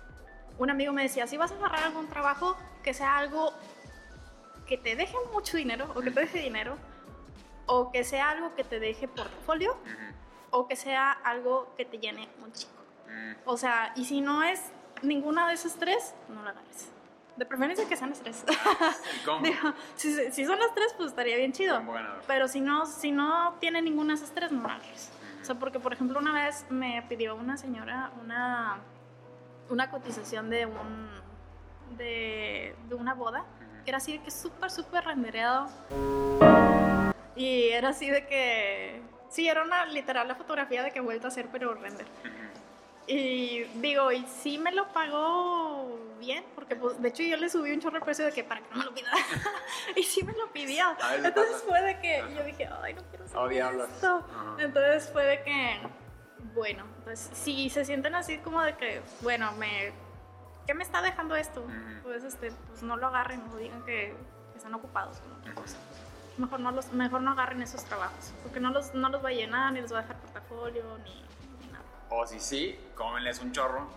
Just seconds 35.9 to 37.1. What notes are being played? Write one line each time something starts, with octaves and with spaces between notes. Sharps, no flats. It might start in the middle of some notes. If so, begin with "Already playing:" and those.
Already playing: C#3
G2 D#3 G3 A#3 C#5 D#5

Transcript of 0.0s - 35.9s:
un amigo me decía, si vas a agarrar algún trabajo, que sea algo que te deje mucho dinero o que te deje dinero, o que sea algo que te deje portfolio, o que sea algo que te llene un chico. O sea, y si no es ninguna de esas tres, no la agarres. De preferencia que sean las tres. ¿Cómo? si, si, son las tres, pues estaría bien chido. Pero si no, si no tiene ninguna de esas tres, no la agarres. O sea, porque por ejemplo una vez me pidió una señora una, una cotización de un de, de una boda que era así de que súper, súper rendereado